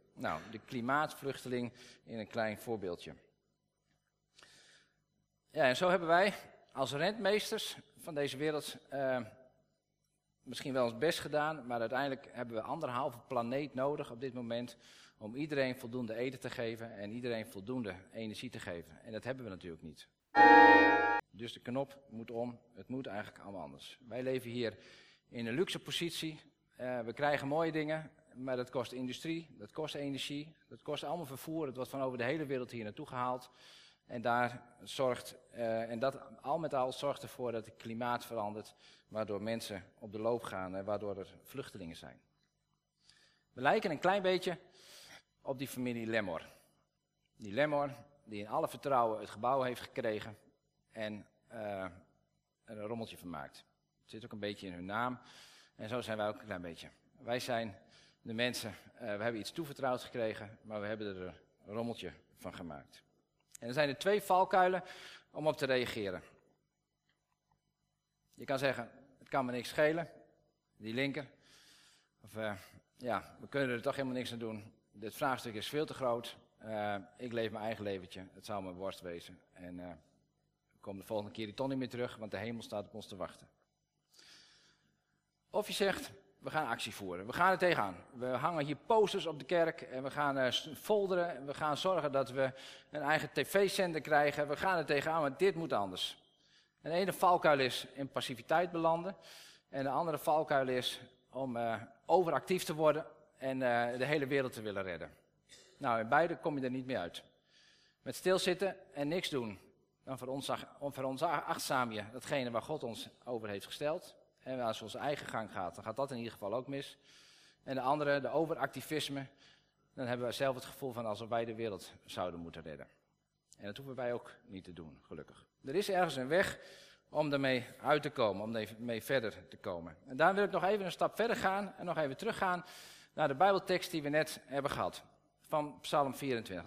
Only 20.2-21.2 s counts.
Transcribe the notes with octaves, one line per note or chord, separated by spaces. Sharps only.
E2 A#3 D4 D#4 A#4 G#5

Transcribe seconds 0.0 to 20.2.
Nou, de klimaatvluchteling in een klein voorbeeldje. Ja, en zo hebben wij als rentmeesters van deze wereld uh, misschien wel ons best gedaan, maar uiteindelijk hebben we anderhalve planeet nodig op dit moment om iedereen voldoende eten te geven en iedereen voldoende energie te geven. En dat hebben we natuurlijk niet.